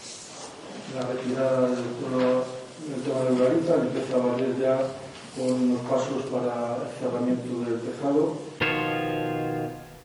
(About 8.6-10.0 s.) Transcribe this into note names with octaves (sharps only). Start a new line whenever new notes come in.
B2 D#3 F3 F4 C5 C#5